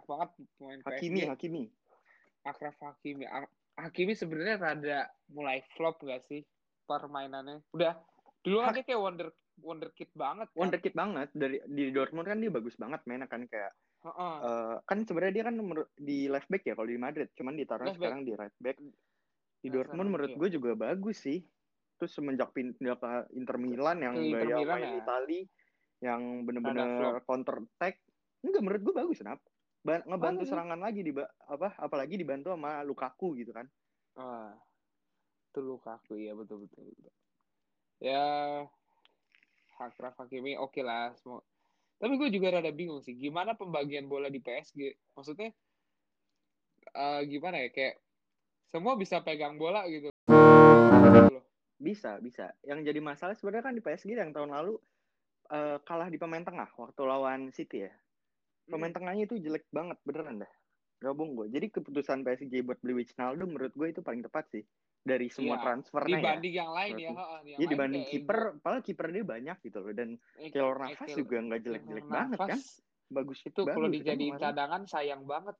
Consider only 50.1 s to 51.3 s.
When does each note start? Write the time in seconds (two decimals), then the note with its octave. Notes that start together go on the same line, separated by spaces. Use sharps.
50.29 A#2 D#3
50.90 G2 B2
51.01 A#2
51.12 A#2